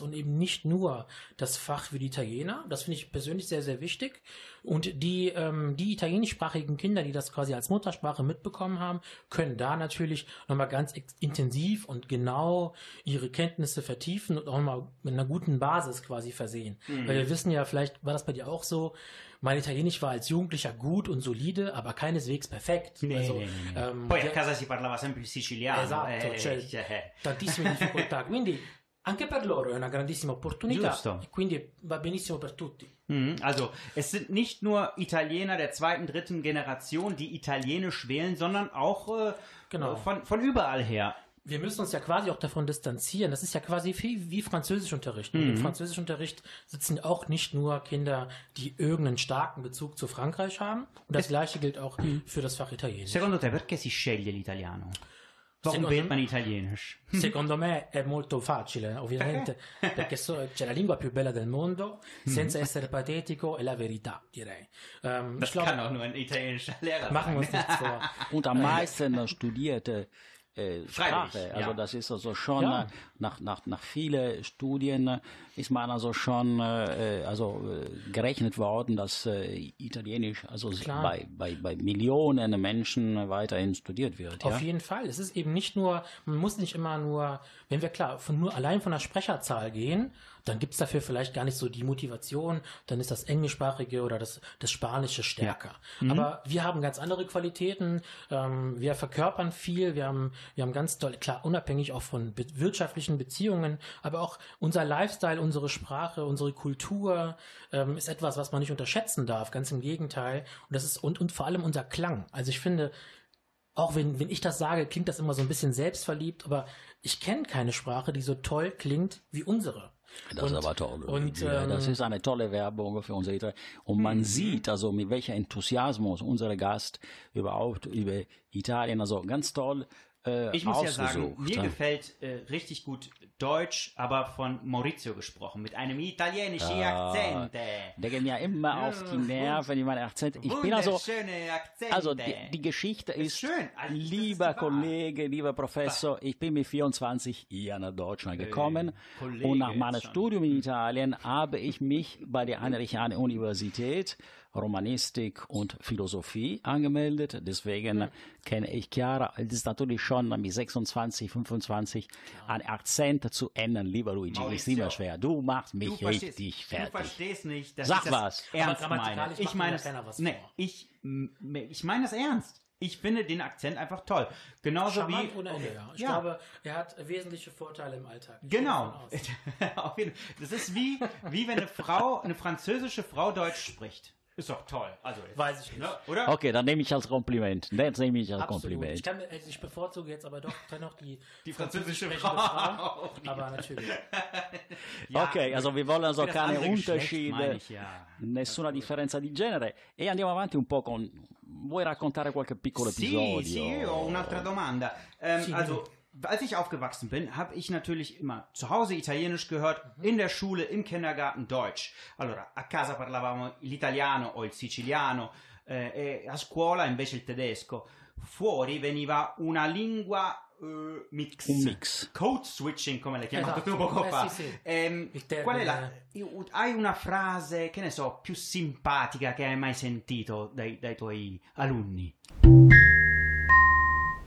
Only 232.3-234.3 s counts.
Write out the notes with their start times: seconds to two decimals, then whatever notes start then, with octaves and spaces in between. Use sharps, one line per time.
232.44 C3 E4
232.70 D#2 G#6 A#6 C7
233.49 C6 A#6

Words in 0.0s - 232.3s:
und eben nicht nur das Fach für die Italiener. Das finde ich persönlich sehr, sehr wichtig. Und die, ähm, die italienischsprachigen Kinder, die das quasi als Muttersprache mitbekommen haben, können da natürlich nochmal ganz intensiv und genau ihre Kenntnisse vertiefen und auch mal mit einer guten Basis quasi versehen. Weil wir wissen ja, vielleicht war das bei dir auch so, mein Italienisch war als Jugendlicher gut und solide, aber keineswegs perfekt. Nee, also, nee, nee, ähm, Poi a casa si parlava sempre il siciliano. Esatto, eh, cioè, cioè, tantissime difficoltà. Quindi anche per loro è una grandissima opportunità Giusto. e quindi va benissimo per tutti. Mhm, Also, es sind nicht nur Italiener der zweiten, dritten Generation, die Italienisch wählen, sondern auch äh, Genau. äh, von, von überall her. Wir müssen uns ja quasi auch davon distanzieren. Das ist ja quasi wie, wie Französischunterricht. Und Im Französischunterricht sitzen auch nicht nur Kinder, die irgendeinen starken Bezug zu Frankreich haben. Und das gleiche gilt auch für das Fach Italienisch. Secondo te perché si sceglie l'italiano? Warum Secondo wählt me- man Italienisch? Secondo me è molto facile, ovviamente, perché so- c'è la lingua più bella del mondo, senza essere patetico, è la verità, direi. Ähm, Das ich glaube, kann auch nur ein italienischer Lehrer machen wir sein. uns nichts vor. Und am meisten studierte äh, Sprache. Also ja. das ist also schon Ja. äh, nach, nach, nach vielen Studien äh, ist man also schon äh, also äh, gerechnet worden, dass äh, Italienisch also Klar. bei, bei, bei Millionen Menschen weiterhin studiert wird. Auf ja? jeden Fall. Es ist eben nicht nur, man muss nicht immer nur, wenn wir klar, von nur allein von der Sprecherzahl gehen, dann gibt's dafür vielleicht gar nicht so die Motivation, dann ist das Englischsprachige oder das, das Spanische stärker. Aber wir haben ganz andere Qualitäten, ähm, wir verkörpern viel, wir haben, wir haben ganz toll, klar, unabhängig auch von be wirtschaftlichen Beziehungen, aber auch unser Lifestyle, unsere Sprache, unsere Kultur ähm, ist etwas, was man nicht unterschätzen darf, ganz im Gegenteil. Und das ist, und, und vor allem unser Klang. Also ich finde, auch wenn, wenn ich das sage, klingt das immer so ein bisschen selbstverliebt, aber ich kenne keine Sprache, die so toll klingt wie unsere. Das ist aber toll. Und, ja, das ähm, ist eine tolle Werbung für unsere Italiener. Und man sieht also, mit welcher Enthusiasmus unser Gast überhaupt über Italien, also ganz toll äh, Ich muss ja ausgesucht. sagen, mir ja. gefällt äh, richtig gut Deutsch, aber von Maurizio gesprochen, mit einem italienischen Ah, Akzent. Der geht mir immer auf die Nerven, in meinen Akzent. Ich bin also, also die, die Geschichte ist, schön. Also, ist lieber. Kollege, lieber Professor, ich bin mit 24 hier nach Deutschland gekommen Kollege und nach meinem. Studium in Italien habe ich mich bei der Heinrich-Heine Universität Romanistik und Philosophie angemeldet. Deswegen kenne ich Chiara. Es ist natürlich schon mit 26, 25 ein Akzent zu ändern, lieber Luigi. Maurizio, ist immer schwer. Du machst mich du richtig Du fertig. verstehst nicht, dass Sag das was. ernst meine. grammatikalisch Ich meine was nee, ich, ich meine das ernst. Ich finde den Akzent einfach toll. Genauso Charmant wie ohne Ende, ja. Ich Ja. glaube, er hat wesentliche Vorteile im Alltag. Ich Genau. davon aus. Auf jeden Fall. Das ist wie, wie wenn eine Frau, eine französische Frau Deutsch spricht. Ist doch toll. Also, jetzt- Weiß ich nicht. ne, oder? Okay, dann nehme ich als Kompliment. Das nehme ich als Absolut. Ich, Kompliment. kann, also ich bevorzuge jetzt aber doch dennoch die, Die französische Frau. Frau. Aber natürlich. Ja, ok, also wir wollen also keine Unterschiede, ich, ja. nessuna differenza di genere. E andiamo avanti un po' con... Vuoi raccontare qualche piccolo Sì, episodio? sì, io ho un'altra domanda. Ähm, Sì. also, als ich aufgewachsen bin, habe ich natürlich immer zu Hause Italienisch gehört, in der Schule, im Kindergarten Deutsch. Allora, a casa parlavamo l'italiano o il siciliano, eh, e a scuola invece il tedesco. Fuori veniva una lingua eh, mix. Un mix. Code switching, come l'hai chiamato Esatto. tu poco Eh, fa. sì, sì. Ehm, qual è la... Hai una frase, che ne so, più simpatica che hai mai sentito dai, dai tuoi alunni?